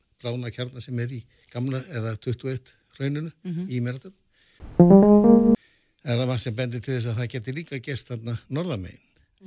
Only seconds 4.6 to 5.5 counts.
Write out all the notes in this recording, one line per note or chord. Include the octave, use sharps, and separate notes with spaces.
F3
G3
G#3
A#3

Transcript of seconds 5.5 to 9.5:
Það er að maður sem bendir til þess að það geti líka gerst þarna norðamegin.